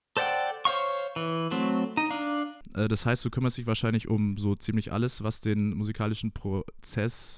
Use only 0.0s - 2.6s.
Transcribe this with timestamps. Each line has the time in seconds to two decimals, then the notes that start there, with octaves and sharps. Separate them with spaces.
0.17 A4 C5 D5 F#5 G5
0.65 C5 C#5 F5 C#6
1.16 E3
1.51 F#3 A3 C4
1.97 D#4
2.11 D4 F5